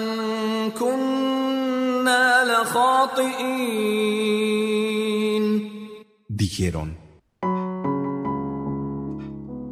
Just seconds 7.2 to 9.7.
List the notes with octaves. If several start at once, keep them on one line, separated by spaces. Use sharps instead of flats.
F#3 B5
C#3 B5
B5
C#2 B5
C#2
D#4
B3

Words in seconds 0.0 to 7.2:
Dijeron,